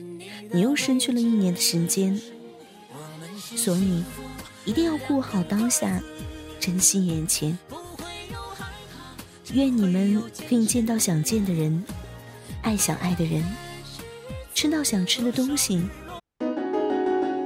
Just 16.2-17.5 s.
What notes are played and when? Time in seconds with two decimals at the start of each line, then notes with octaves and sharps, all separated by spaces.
16.40 B3 D#4
16.57 C#4 F#4
16.73 D#4 G#4
16.90 C#4 F#4
17.06 C#4 F#4
17.22 C#4 F#4